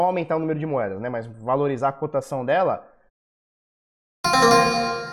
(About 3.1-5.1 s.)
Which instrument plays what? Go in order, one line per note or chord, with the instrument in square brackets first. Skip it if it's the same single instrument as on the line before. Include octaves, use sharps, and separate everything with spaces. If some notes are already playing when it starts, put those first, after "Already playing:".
[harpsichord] F4
C4
A#3
F4